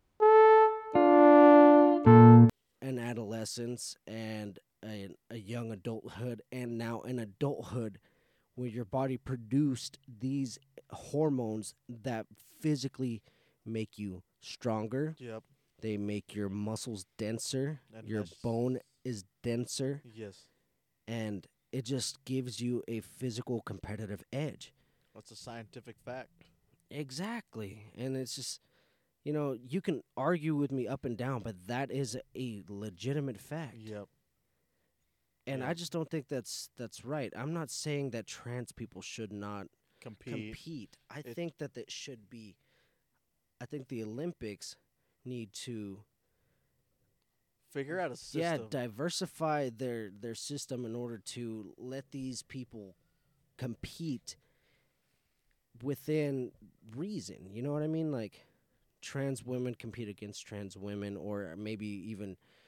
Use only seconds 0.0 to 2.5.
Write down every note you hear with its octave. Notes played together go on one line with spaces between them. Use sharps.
A4
D4 F4
A#2 A4